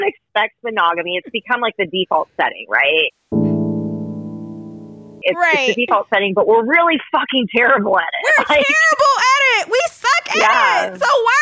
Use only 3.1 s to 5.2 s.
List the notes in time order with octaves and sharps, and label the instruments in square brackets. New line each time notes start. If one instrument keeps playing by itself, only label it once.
[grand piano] A2 E3 G#3 D4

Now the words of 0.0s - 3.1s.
expects monogamy. It's become like the default setting, right?